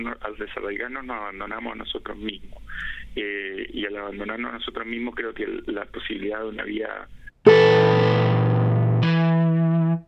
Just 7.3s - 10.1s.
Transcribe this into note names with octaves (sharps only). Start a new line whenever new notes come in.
A#2 E3 A4 B4
E3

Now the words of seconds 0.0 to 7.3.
al desarraigarnos nos abandonamos a nosotros mismos. Eh, y al abandonarnos a nosotros mismos creo que la posibilidad de una vida